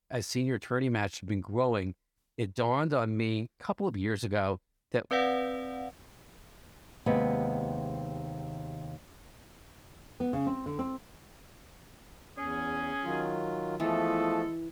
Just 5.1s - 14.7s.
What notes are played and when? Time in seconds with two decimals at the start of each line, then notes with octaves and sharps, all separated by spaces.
5.11 C4 B4 D5 F5 F#5
7.06 D#2 C3 G#3 B3
10.20 B3
10.33 C#3
10.47 C4
10.66 D3
10.79 C4
12.37 E2 C#4 G#4
13.04 D#3 F#3 F4
13.80 E3 F3 G#3 A3 B3 A4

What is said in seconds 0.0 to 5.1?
as senior attorney match has been growing, it dawned on me a couple of years ago that